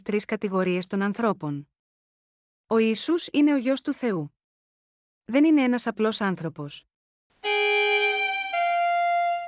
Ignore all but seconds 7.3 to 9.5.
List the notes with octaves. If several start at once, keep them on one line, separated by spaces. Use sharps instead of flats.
G#4 G5
F5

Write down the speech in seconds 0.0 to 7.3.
τρεις κατηγορίες των ανθρώπων. Ο Ιησούς είναι ο γιο του Θεού. Δεν είναι ένας απλός άνθρωπος.